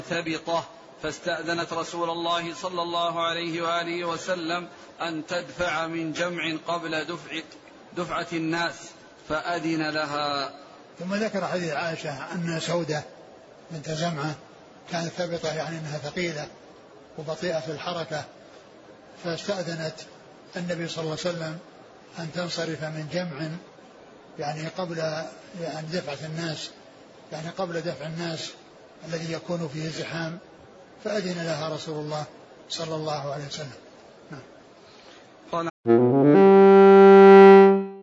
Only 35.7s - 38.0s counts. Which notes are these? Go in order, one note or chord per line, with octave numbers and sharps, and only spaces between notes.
A#2
B2
C#3
D3
G3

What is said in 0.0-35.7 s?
ثبطة فاستأذنت رسول الله صلى الله عليه وآله وسلم أن تدفع من جمع قبل دفع دفعة الناس. فأذن لها ثم ذكر حديث عائشة أن سودة بنت زمعة كانت ثبطة يعني أنها ثقيلة وبطيئة في الحركة فاستأذنت النبي صلى الله عليه وسلم أن تنصرف من جمع يعني قبل يعني دفعة الناس يعني قبل دفع الناس الذي يكون فيه زحام فأذن لها رسول الله صلى الله عليه وسلم. قال